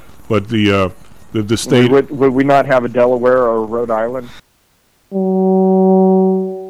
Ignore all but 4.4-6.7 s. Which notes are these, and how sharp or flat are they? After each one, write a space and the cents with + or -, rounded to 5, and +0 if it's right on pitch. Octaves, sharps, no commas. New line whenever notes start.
F#3 +35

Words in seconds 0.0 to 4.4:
but the uh the, the state. Would, would we not have a Delaware or a Rhode Island?